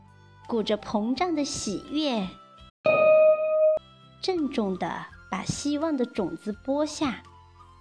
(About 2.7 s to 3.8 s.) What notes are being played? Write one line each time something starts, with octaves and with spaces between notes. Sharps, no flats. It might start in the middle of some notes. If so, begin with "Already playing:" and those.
D#5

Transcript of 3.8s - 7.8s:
郑重地把希望的种子播下。